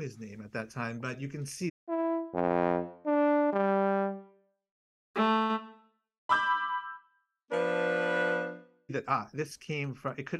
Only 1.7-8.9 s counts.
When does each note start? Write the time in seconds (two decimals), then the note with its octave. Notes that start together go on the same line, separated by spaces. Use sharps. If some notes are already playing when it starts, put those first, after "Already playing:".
1.89 E4
2.34 F2
3.06 D4
3.53 G3
5.16 A3
6.29 B5 D6 E6 G6
7.51 F3 B3 D4 B4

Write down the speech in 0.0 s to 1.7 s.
his name at that time, but you can see